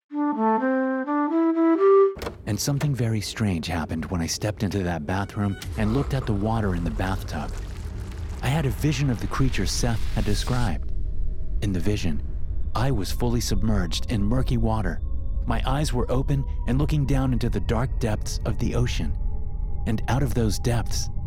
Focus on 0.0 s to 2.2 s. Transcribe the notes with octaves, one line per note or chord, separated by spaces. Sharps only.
D4
A3
C4
D4
E4
E4
G4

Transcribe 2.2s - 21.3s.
And something very strange happened when I stepped into that bathroom and looked at the water in the bathtub. I had a vision of the creature Seth had described. In the vision, I was fully submerged in murky water. My eyes were open and looking down into the dark depths of the ocean. And out of those depths,